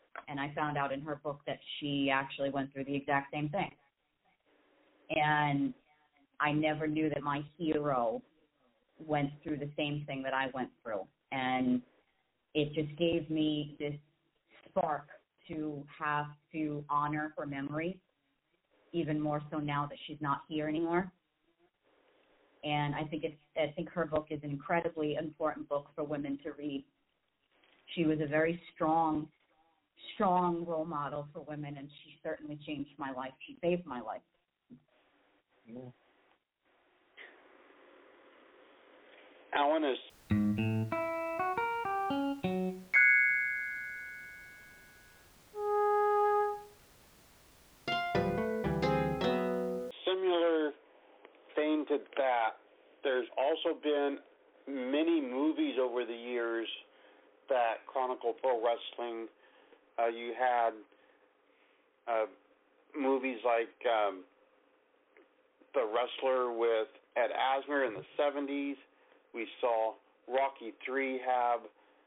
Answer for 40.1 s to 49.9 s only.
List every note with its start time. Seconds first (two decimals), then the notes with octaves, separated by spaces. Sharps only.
40.31 G#2
40.58 A2
40.92 E4
41.39 F#4
41.58 A#4
41.85 G4
42.10 C#4
42.44 F#3
42.94 F#6 G#6 C7 C#7
45.56 G#4
47.88 F5 C6
48.15 D1 F3 G3 B4
48.38 A3
48.64 D2 E3 G3
48.82 C4 G#4
49.21 F#3 B3 E5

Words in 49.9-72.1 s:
similar vein to that, there's also been many movies over the years that Chronicle Pro Wrestling. Uh, you had uh, movies like um, The Wrestler with Ed Asner in the 70s. We saw Rocky 3 have